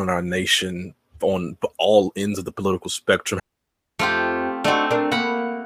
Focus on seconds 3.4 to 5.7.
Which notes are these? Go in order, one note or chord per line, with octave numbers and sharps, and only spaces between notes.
F2 A3 F4 G4
A3 C4 D4 D#4 F#4
D4 A#4
A#3 F#5 B5